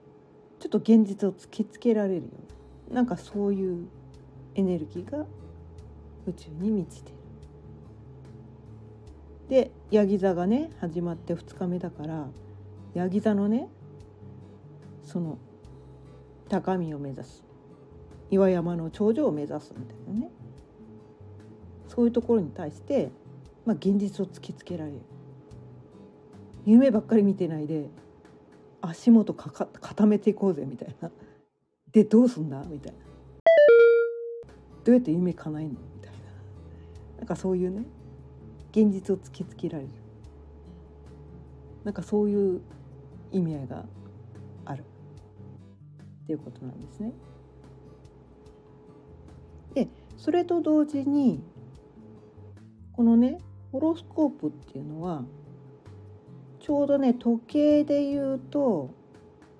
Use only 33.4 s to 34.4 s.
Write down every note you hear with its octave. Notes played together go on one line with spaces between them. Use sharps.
E5
D5
A#4
A#4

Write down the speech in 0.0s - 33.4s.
ちょっと現実を突きつけられるようななんかそういうエネルギーが宇宙に満ちてる。でヤギ座がね始まって2日目だから ヤギ座のねその高みを目指す。岩山の頂上を目指すみたいなね。そういうところに対して、まあ、現実を突きつけられる。夢ばっかり見てないで足元かか固めていこうぜみたいな。でどうすんだ？みたいな。